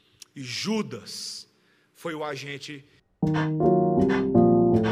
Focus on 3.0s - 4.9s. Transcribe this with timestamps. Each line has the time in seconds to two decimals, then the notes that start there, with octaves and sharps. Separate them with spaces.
3.22 D#3
3.60 F#3 A#3 F4
3.97 C2
4.34 A#2 F3
4.72 A2